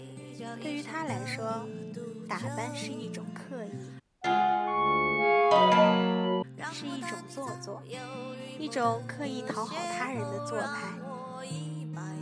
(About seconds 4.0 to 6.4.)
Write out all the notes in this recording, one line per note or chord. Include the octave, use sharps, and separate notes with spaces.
G#3 F4 F#5
D2 C#6
G#4 F5 G#5
F#3 D#4 B4 B5
A#3 A5 B5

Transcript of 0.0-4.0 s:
对于他来说，打扮是一种刻意。